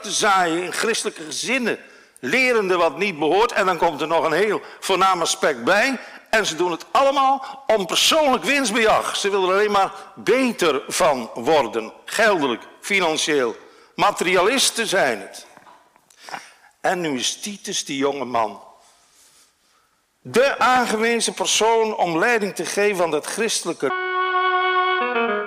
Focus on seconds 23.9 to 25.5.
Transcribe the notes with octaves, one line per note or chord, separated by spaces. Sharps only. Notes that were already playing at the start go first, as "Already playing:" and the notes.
Already playing: F#4
B3
A#3
G#3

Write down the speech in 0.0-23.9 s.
te zaaien in christelijke gezinnen, lerende wat niet behoort. En dan komt er nog een heel voornaam aspect bij. En ze doen het allemaal om persoonlijk winstbejag. Ze willen er alleen maar beter van worden. Geldelijk, financieel. Materialisten zijn het. En nu is Titus, die jonge man, de aangewezen persoon om leiding te geven aan het christelijke